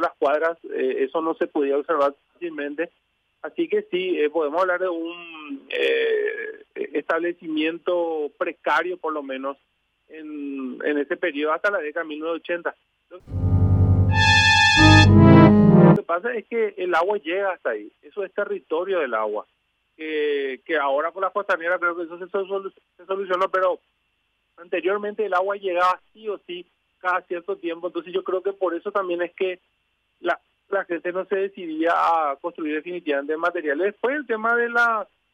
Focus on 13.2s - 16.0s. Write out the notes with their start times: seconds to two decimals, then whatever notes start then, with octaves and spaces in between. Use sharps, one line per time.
13.31 G1 F2
14.11 G#5 A5
14.76 G1 D#4
15.08 C3 D#3 G#3 E4
15.55 D#3 F3 G3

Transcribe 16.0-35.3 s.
que pasa es que el agua llega hasta ahí, eso es territorio del agua, que, que ahora con la costanera creo que eso se, se solucionó, pero anteriormente el agua llegaba sí o sí cada cierto tiempo, entonces yo creo que por eso también es que la, la gente no se decidía a construir definitivamente materiales. Después el tema de la